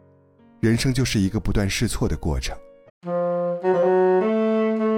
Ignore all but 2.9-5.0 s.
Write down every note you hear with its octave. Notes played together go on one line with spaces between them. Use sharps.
F3
F#3
F3
F#3
A3
A3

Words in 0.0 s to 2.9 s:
人生就是一个不断试错的过程，